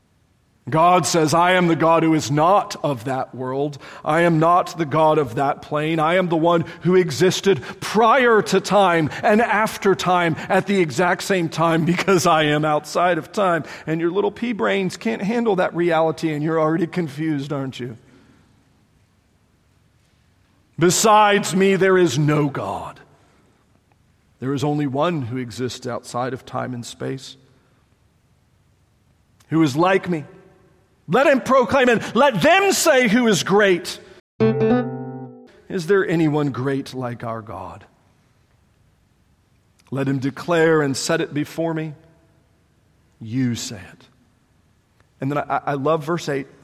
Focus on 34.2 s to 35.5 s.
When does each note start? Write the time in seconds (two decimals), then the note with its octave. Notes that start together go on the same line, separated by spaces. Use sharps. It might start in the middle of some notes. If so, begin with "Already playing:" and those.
34.40 C3 A3
34.60 A3
34.70 B3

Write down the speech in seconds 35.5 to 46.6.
Is there anyone great like our God? Let him declare and set it before me. You say it. And then I, I love verse 8.